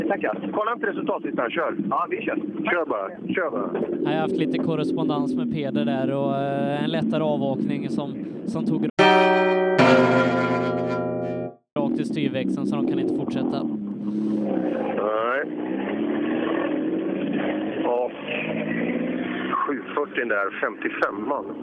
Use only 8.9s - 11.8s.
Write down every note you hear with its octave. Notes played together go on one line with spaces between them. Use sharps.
F#3 D#4 G4
F2 B2 A#3